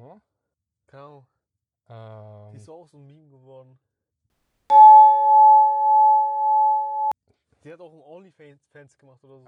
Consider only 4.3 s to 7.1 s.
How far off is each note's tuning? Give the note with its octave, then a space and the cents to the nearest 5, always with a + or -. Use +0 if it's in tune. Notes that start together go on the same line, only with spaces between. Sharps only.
C#5 +10 A5 -40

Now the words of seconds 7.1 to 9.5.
Die hat auch ein OnlyFans Fans gemacht oder so.